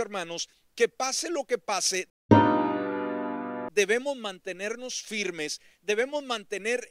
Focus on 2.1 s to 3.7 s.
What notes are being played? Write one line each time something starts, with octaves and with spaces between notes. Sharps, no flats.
B2 G3 D4 D#4 F4